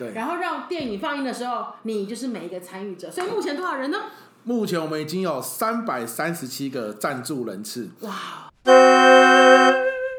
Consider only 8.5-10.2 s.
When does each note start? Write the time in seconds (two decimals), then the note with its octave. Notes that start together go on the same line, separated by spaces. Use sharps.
8.67 C4 F#4 C5 G6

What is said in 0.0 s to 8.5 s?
对。然后让电影放映的时候，你就是每一个参与者。所以目前多少人呢？目前我们已经有三百三十七个赞助人次，哇！